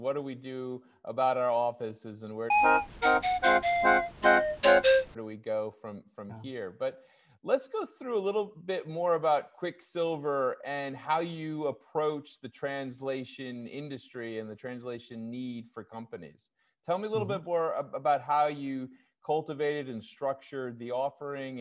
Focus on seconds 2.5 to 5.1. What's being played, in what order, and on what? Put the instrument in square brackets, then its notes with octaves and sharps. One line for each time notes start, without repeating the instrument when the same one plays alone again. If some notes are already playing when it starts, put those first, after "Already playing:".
Already playing: [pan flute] G#5
[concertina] C4 D#4 A#4
[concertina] C4 D#4 A#4 [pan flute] F#5
[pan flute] F#5
[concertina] G#3 C4 F4 C5 F#5 [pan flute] F5
[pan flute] F5
[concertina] G#3 C4 F4 C5 F#5
[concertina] G#3 C4 F4 C5 F#5 [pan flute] D#5
[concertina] G#3 C4 F4 C5 F#5 [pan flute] C#5
[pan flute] C5